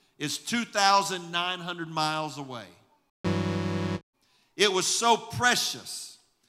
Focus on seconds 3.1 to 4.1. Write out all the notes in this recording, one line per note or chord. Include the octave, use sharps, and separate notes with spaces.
G2 E3 F#3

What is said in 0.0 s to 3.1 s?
is 2,900 miles away.